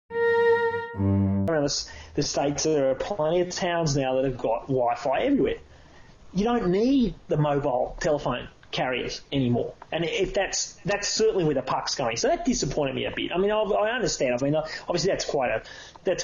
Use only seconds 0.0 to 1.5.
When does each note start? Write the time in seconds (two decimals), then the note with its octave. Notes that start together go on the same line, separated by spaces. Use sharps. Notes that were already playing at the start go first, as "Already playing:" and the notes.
0.15 A#4
0.95 G2